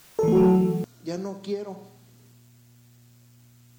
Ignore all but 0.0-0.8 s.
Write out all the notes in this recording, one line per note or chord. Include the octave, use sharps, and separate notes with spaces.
E3 F#3 A3 F#4 A4